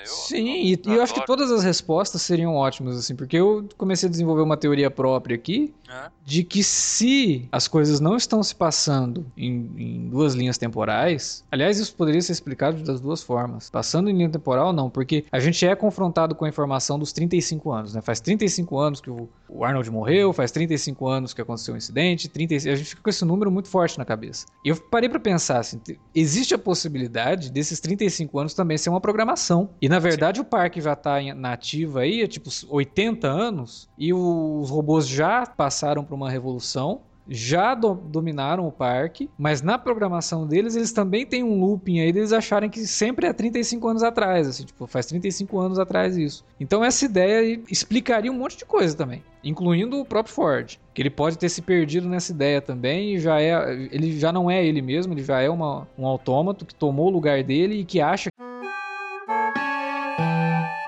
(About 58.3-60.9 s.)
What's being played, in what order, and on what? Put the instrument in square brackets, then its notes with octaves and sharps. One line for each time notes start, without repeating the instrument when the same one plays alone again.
[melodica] B3
[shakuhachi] G4 [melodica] G#5
[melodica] A#3 A4 [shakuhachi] C#5
[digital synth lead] C#4 [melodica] D5 G#5 A5
[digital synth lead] E3 [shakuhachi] G5